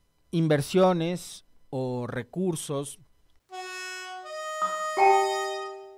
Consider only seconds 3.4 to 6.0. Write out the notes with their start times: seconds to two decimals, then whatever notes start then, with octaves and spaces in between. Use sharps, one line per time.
3.52 F#4
4.25 D#5
4.62 D#6
4.97 G4 G5 A5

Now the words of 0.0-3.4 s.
inversiones o recursos